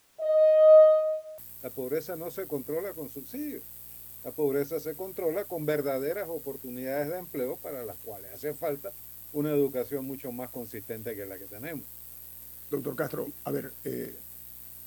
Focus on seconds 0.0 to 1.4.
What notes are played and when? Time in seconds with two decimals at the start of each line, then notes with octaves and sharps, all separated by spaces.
0.21 D#5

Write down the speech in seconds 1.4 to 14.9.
La pobreza no se controla con subsidios. La pobreza se controla con verdaderas oportunidades de empleo para las cuales hace falta una educación mucho más consistente que la que tenemos. Doctor Castro, a ver, eh,